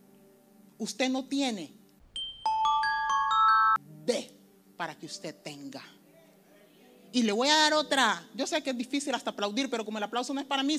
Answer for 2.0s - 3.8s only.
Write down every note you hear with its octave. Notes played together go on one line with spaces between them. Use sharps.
G7
A5
D6
G#6
C#6
E6
G6